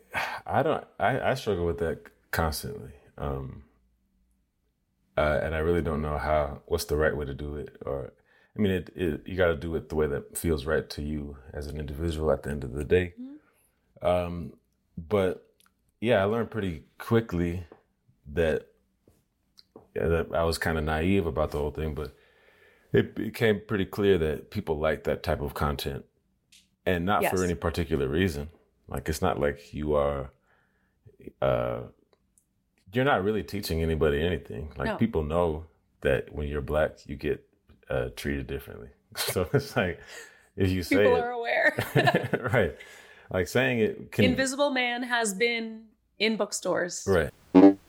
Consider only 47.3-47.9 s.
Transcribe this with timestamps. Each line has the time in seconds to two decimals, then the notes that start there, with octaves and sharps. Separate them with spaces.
47.55 F#2
47.62 G2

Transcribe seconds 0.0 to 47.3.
I don't I, I struggle with that constantly. Um uh, and I really don't know how what's the right way to do it or I mean it, it you got to do it the way that feels right to you as an individual at the end of the day. Um but yeah, I learned pretty quickly that, yeah, that I was kind of naive about the whole thing, but it became pretty clear that people like that type of content and not Yes. for any particular reason. Like it's not like you are, uh, you're not really teaching anybody anything. Like No. people know that when you're black, you get uh, treated differently. so it's like if you say People it, are aware. right, like saying it can Invisible Man has been in bookstores Right.